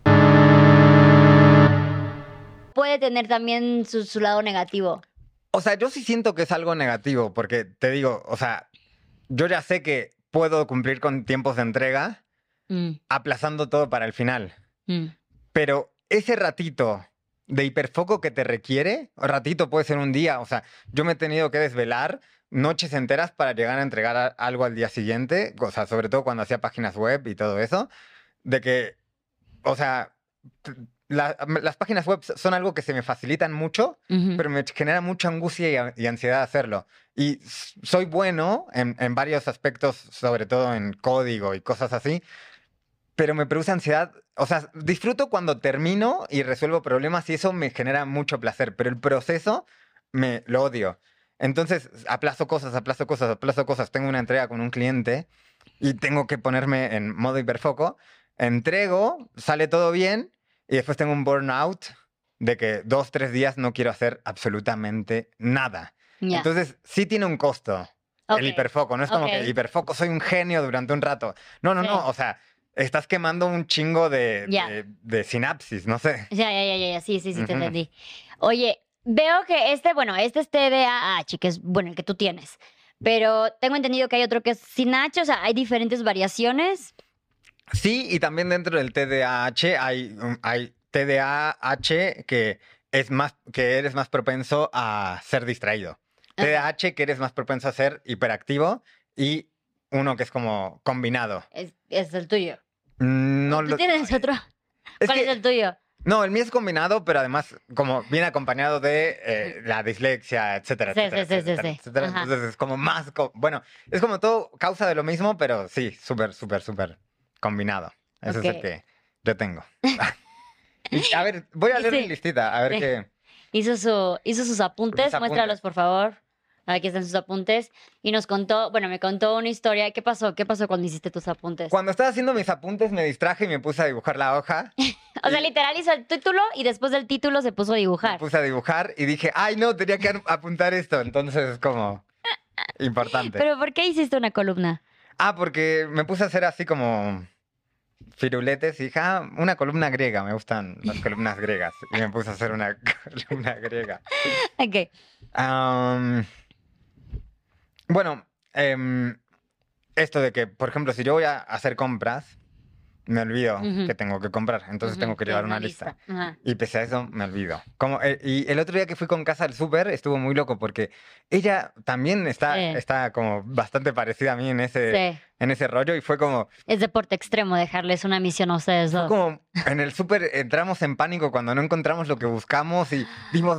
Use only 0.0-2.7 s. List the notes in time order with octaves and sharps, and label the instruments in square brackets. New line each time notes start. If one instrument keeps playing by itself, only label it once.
[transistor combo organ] G#2 D3